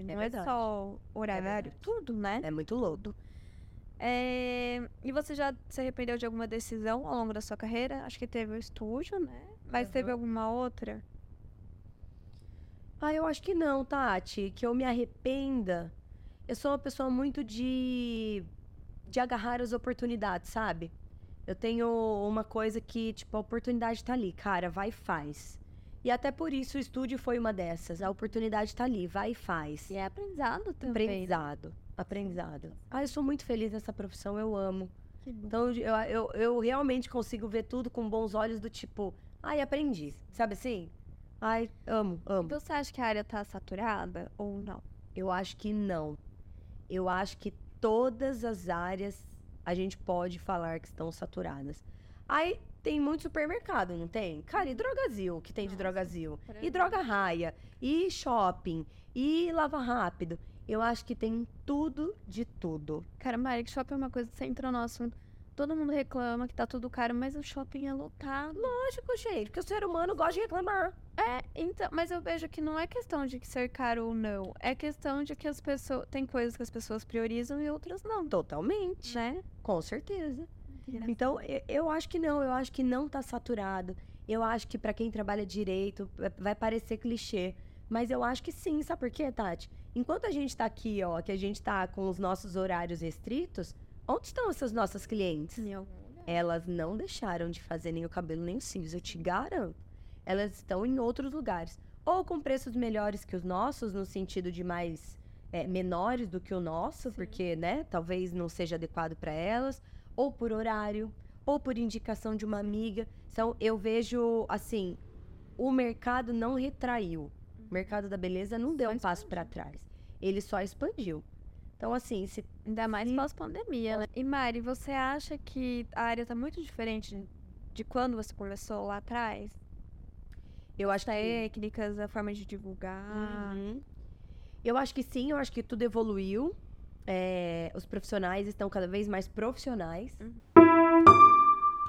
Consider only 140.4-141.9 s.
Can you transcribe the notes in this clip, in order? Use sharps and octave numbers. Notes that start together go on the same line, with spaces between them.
E4
D6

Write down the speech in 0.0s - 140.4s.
Não é, verdade. só horário, tudo, né? É muito louco. É, E você já se arrependeu de alguma decisão ao longo da sua carreira? Acho que teve o estúdio, né? Mas teve Uhum. alguma outra? Ah, eu acho que não, Tati. Que eu me arrependa. Eu sou uma pessoa muito de. de agarrar as oportunidades, sabe? Eu tenho uma coisa que, tipo, a oportunidade tá ali, cara, vai e faz. E até por isso o estúdio foi uma dessas. A oportunidade tá ali, vai e faz. E é aprendizado também. Aprendizado. Aprendizado. Ah, eu sou muito feliz nessa profissão, eu amo. Então, eu, eu, eu realmente consigo ver tudo com bons olhos do tipo, ai, aprendi. Sabe assim? Ai, amo, amo. Você acha que a área tá saturada ou não? Eu acho que não. Eu acho que todas as áreas a gente pode falar que estão saturadas. Aí tem muito supermercado, não tem? Cara, e drogazil, que tem de drogazil? E droga raia, e shopping, e lava rápido. Eu acho que tem tudo de tudo. Cara, Mari, shopping é uma coisa que você entra no assunto. Todo mundo reclama que tá tudo caro, mas o shopping é lotado. Lógico, gente, porque o ser humano gosta de reclamar. É, então, mas eu vejo que não é questão de ser caro ou não. É questão de que as pessoas. Tem coisas que as pessoas priorizam e outras não, Totalmente. né? Com certeza. Então, e- eu acho que não, eu acho que não tá saturado. Eu acho que pra quem trabalha direito vai parecer clichê, mas eu acho que sim, sabe por quê, Tati? Enquanto a gente tá aqui, ó, que a gente tá com os nossos horários restritos, onde estão essas nossas clientes? Em algum lugar. Elas não deixaram de fazer nem o cabelo nem os cílios, eu te garanto. Elas estão em outros lugares. Ou com preços melhores que os nossos, no sentido de mais é, menores do que o nosso, porque, né, talvez não seja adequado para elas, ou por horário, ou por indicação de uma amiga. Então, eu vejo, assim, o mercado não retraiu. O mercado da beleza não deu um passo para trás. Ele só expandiu. Então, assim, se Ainda mais Sim. pós-pandemia, né? E Mari, você acha que a área tá muito diferente de quando você começou lá atrás? eu acho que Técnicas, a forma de divulgar. Uhum. Eu acho que sim, eu acho que tudo evoluiu. É, os profissionais estão cada vez mais profissionais Uhum.